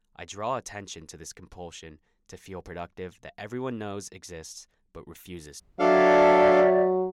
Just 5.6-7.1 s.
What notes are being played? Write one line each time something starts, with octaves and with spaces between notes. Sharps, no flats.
F#3 D4 A4 C#5 D5 E5 F5